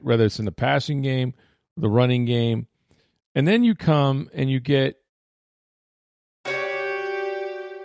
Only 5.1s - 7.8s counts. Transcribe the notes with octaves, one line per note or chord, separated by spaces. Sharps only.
F#4 G4 C#5 D5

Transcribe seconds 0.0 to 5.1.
Whether it's in the passing game, the running game. And then you come and you get